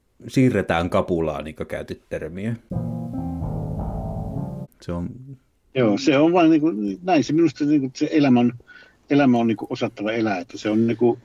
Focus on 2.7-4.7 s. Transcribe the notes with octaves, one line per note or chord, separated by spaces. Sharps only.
A#2 E3 F3
E2 C4
D#1 G#1 D#2
D#1 A1 F#2 A3
C#3 F3 G3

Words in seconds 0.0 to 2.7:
siirretään kapulaa, niin kuin käytit termiä.